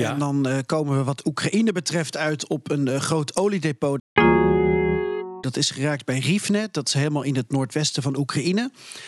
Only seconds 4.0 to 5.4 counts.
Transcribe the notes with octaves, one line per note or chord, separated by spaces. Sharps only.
D2 E3 F#3 G3 A#3 F4 G#4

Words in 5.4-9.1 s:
Dat is geraakt bij Rivne. Dat is helemaal in het noordwesten van Oekraïne.